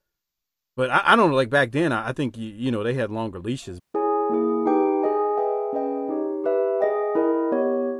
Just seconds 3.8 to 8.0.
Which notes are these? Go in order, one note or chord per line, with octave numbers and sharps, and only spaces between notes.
E4 G#4 C#5 G#5
A#3 E4 G#4
D#4 G4 B4 G5
G#4 D#5 G#5
G#4 B4 E5 G5
C#4 G#4 B4 D#5 G5
D#4 G4 C#5
G4 B4 E5
G#4 D#5 G5
E4 A#4 D#5 G5
B3 G4 C#5